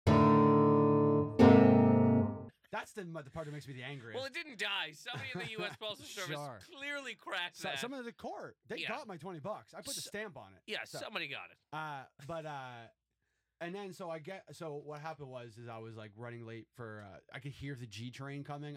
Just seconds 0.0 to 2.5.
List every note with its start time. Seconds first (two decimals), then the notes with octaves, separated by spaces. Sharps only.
0.07 A2 D3 D#3
1.39 G#2 C3 A#3 C4 G4 A4